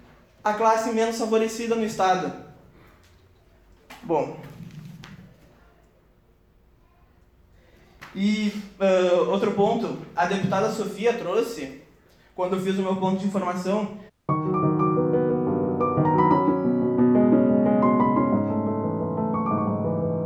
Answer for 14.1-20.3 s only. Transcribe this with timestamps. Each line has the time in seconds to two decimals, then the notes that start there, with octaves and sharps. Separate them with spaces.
14.29 D#3 C#6
14.45 F#3
14.54 D6
14.63 D#3
14.79 F#3 D6
14.96 B3
15.13 B3
15.30 B3
15.47 G2
15.63 F#3
15.80 B3 D6
15.97 D#3
16.05 A#5
16.14 F#3 B5
16.31 C#4 B5
16.48 C#4
16.64 B2
16.82 B2
16.98 B2
17.15 G#3
17.32 C#4
17.49 G#3
17.66 G#3
17.82 B2 C6
18.00 B2 B5
18.16 C#4 C6
18.32 G#2
18.50 A3
18.67 A3
18.84 E3
19.00 E3
19.17 A3
19.34 A3 C#6
19.46 G#2 D6
19.58 C#6
19.67 G#2
19.84 E3
20.01 E3